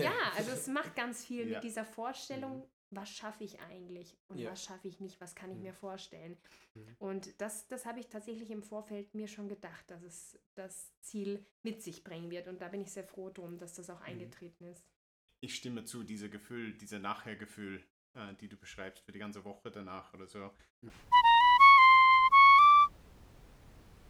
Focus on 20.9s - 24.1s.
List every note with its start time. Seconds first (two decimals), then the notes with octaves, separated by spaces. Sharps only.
21.12 B5
21.23 A#5
21.41 B5
21.59 C#6
21.78 C6
22.32 C#6
22.59 D6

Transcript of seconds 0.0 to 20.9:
ja. also es macht ganz viel ja. mit dieser Vorstellung, mhm. was schaffe ich eigentlich und ja. was schaffe ich nicht, was kann ich mhm. mir vorstellen. Mhm. Und das, das habe ich tatsächlich im Vorfeld mir schon gedacht, dass es das Ziel mit sich bringen wird. Und da bin ich sehr froh drum, dass das auch mhm. eingetreten ist. Ich stimme zu, dieser Gefühl, dieser Nachhergefühl, äh, die du beschreibst für die ganze Woche danach oder so, mhm.